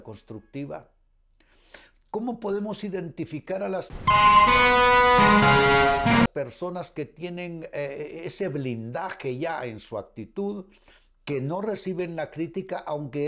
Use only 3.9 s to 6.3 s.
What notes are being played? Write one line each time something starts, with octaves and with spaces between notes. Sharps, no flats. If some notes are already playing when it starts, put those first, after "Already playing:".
G#5 C6
B3
G#3
G#4 F5
C2 A#3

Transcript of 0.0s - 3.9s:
constructiva? ¿Cómo podemos identificar a las